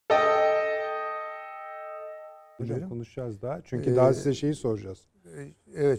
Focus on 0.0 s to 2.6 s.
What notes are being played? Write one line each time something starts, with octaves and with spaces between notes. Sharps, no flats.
A4 D#5 G5